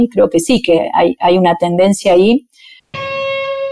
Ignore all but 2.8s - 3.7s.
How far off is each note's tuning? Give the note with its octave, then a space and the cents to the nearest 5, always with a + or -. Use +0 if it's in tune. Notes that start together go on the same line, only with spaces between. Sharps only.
C#5 -30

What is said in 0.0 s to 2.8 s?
Y creo que sí, que hay, hay una tendencia ahí